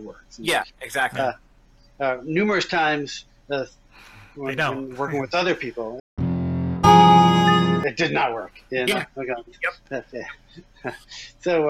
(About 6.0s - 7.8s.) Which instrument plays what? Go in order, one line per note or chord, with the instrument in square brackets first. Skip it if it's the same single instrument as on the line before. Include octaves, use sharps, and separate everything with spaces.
[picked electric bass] F2 C3 F3
[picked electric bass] G2 C3 E3 [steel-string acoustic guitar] F3 G#3 [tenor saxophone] G#4 [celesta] G#5 A#5
[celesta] A6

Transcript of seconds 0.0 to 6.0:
works. Yeah, exactly. Uh, numerous times uh, when, when working with other people,